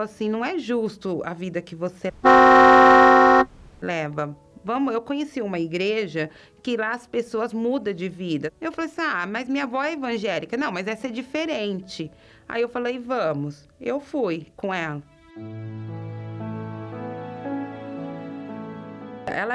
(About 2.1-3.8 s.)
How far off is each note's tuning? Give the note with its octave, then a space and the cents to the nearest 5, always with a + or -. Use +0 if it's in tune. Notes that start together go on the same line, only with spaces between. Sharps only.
C4 +0 F#4 +0 A#4 -10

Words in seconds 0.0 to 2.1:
assim: não é justo a vida que você